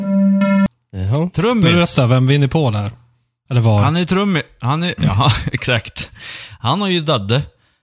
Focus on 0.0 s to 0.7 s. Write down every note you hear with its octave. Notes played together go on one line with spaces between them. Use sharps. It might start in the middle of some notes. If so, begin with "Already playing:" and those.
Already playing: G3
G3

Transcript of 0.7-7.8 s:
Jaha. Trummis. Berätta vem Winnie Paul är. Eller var. Han är trummis. Han är... Ja, exakt. Han har ju dadde.